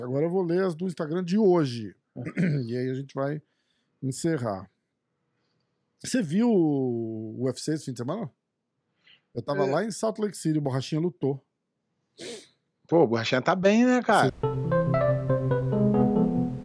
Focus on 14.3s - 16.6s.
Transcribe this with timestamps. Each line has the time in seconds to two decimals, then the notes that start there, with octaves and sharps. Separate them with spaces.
14.43 C3 A4
14.65 E3
14.72 C5
14.87 C3
14.94 E5
15.01 D5
15.08 C3
15.29 C3 C5
15.51 C3 B4
15.72 G#3 A4
15.94 B3 G#4
16.16 F3 A4
16.37 C3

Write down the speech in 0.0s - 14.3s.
Agora eu vou ler as do Instagram de hoje. e aí a gente vai encerrar. Você viu o UFC esse fim de semana? Eu tava É. lá em Salt Lake City, o Borrachinha lutou. Pô, o Borrachinha tá bem, né, Você cara?